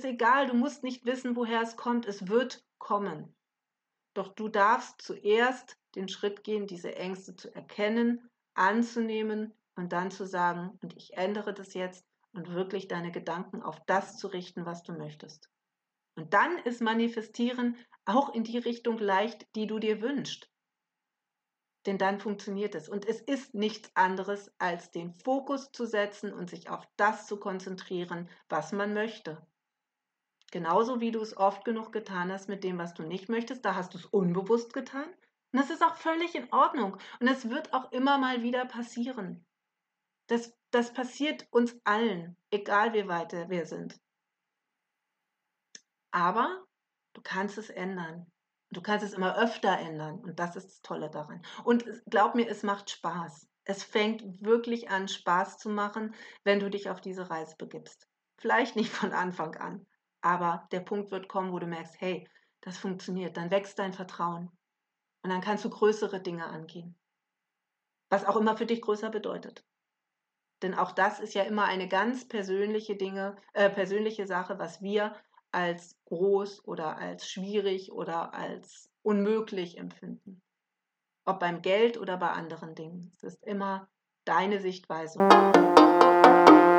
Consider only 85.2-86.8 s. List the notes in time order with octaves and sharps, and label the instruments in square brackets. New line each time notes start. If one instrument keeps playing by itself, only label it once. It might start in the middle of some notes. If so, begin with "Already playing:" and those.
Already playing: [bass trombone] G3
[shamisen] F4 G#4
[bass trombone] F3 [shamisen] D4 F4
[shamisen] C4 D#4
C4
B3 D4
D#4 G4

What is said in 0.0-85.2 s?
egal, du musst nicht wissen, woher es kommt, es wird kommen. Doch du darfst zuerst den Schritt gehen, diese Ängste zu erkennen, anzunehmen und dann zu sagen, und ich ändere das jetzt und wirklich deine Gedanken auf das zu richten, was du möchtest. Und dann ist Manifestieren auch in die Richtung leicht, die du dir wünschst. Denn dann funktioniert es. Und es ist nichts anderes, als den Fokus zu setzen und sich auf das zu konzentrieren, was man möchte. Genauso wie du es oft genug getan hast mit dem, was du nicht möchtest, da hast du es unbewusst getan. Und das ist auch völlig in Ordnung. Und es wird auch immer mal wieder passieren. Das, das passiert uns allen, egal wie weit wir sind. Aber du kannst es ändern. Du kannst es immer öfter ändern. Und das ist das Tolle daran. Und glaub mir, es macht Spaß. Es fängt wirklich an, Spaß zu machen, wenn du dich auf diese Reise begibst. Vielleicht nicht von Anfang an, aber der Punkt wird kommen, wo du merkst, hey, das funktioniert. Dann wächst dein Vertrauen. Und dann kannst du größere Dinge angehen. Was auch immer für dich größer bedeutet. Denn auch das ist ja immer eine ganz persönliche Dinge, äh, persönliche Sache, was wir als groß oder als schwierig oder als unmöglich empfinden. Ob beim Geld oder bei anderen Dingen. Es ist immer deine Sichtweise